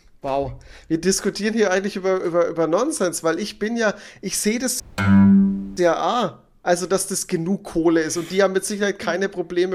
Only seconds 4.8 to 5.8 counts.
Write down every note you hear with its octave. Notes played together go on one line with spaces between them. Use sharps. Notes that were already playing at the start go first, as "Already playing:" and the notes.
G2